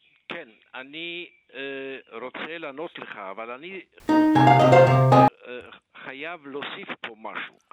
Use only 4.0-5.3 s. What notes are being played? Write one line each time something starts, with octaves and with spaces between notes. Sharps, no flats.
D#4
C3 G#5
F5
C3 D#5
C5 F5
C3
C4 D#5 G#5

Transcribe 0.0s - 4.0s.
כן, אני אה, רוצה לענות לך, אבל אני